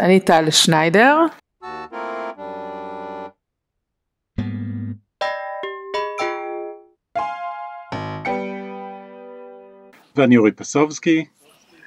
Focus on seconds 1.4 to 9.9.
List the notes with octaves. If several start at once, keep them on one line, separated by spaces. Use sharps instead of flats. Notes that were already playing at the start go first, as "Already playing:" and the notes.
D#2 F#4 A5 E6
A3 A#3 C4 E4 F4 A#4
F#2 G3 D4
G#2 G3 A#3 B3
D5 D#5 G5 B5 E6 A#6
G4
G#4 D#5 B5
F4 G#4 D#5 G5 E6 D7
F5 G#5 C6
G#1
G3 B3 G5 C#7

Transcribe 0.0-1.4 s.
אני טל שניידר.